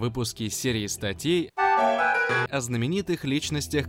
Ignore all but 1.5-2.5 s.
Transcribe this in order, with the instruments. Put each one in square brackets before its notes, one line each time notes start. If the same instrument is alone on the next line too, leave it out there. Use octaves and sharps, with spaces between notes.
[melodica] G4 F#5 A5
[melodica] A#3 [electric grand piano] C#5 E5 G5
[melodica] B4 G5 G#5 [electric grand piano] E6
[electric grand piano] A#4 D7 [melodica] B4
[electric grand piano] B2 G#4 G#6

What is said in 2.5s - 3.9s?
о знаменитых личностях